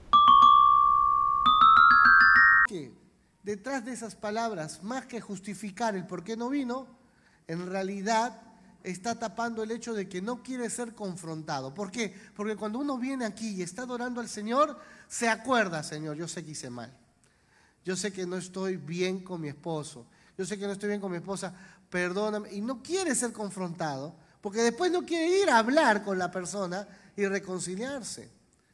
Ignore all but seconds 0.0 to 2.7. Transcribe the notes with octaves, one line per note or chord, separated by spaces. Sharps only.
D6
C#6
D6
D#6
E6
F6
G#6
G6
A6
A#6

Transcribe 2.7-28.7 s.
qué? Detrás de esas palabras, más que justificar el por qué no vino, en realidad está tapando el hecho de que no quiere ser confrontado. ¿Por qué? Porque cuando uno viene aquí y está adorando al Señor, se acuerda, Señor, yo sé que hice mal. Yo sé que no estoy bien con mi esposo. Yo sé que no estoy bien con mi esposa. Perdóname. Y no quiere ser confrontado, porque después no quiere ir a hablar con la persona y reconciliarse.